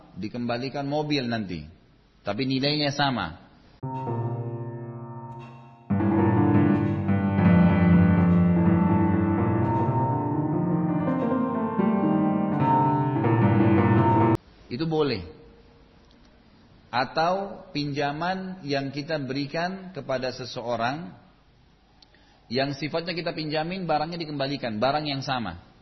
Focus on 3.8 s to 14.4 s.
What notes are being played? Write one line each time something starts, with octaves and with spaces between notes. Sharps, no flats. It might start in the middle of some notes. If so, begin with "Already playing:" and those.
C3
A#2
G2
A2
A2
A#2
D3
G2
G2
F2
G2
F2
G2
F2
A2
G2
A2
A2
A#2
C3
A#2
C3
D3
D#3
F3
D#3
D4
D4
C4
A#3
C4
A3
G3
D#3
D3
C3
D3
A2
A#2
G2
A2
A#2
C3
A2
A#2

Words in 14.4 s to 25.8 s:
Itu boleh. Atau pinjaman yang kita berikan kepada seseorang yang sifatnya kita pinjamin barangnya dikembalikan, barang yang sama.